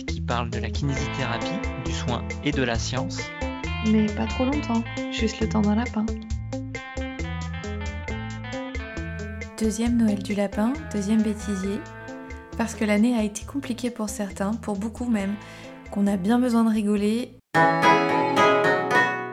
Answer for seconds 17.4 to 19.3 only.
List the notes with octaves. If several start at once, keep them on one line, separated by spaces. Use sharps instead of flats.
E3 C#4
B3 E4 G#4
B2
G#3 E4 G#4
F#3
B3 F#4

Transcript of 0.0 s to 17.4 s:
qui parle de la kinésithérapie, du soin et de la science. Mais pas trop longtemps, juste le temps d'un lapin. Deuxième Noël du lapin, deuxième bêtisier, parce que l'année a été compliquée pour certains, pour beaucoup même, qu'on a bien besoin de rigoler